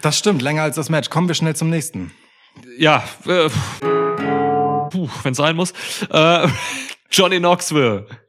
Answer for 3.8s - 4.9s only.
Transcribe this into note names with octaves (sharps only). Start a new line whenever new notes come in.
C#3 E3 G#4
G#2 D3 C#4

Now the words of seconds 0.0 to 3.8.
Das stimmt, länger als das Match. Kommen wir schnell zum nächsten. Ja, äh,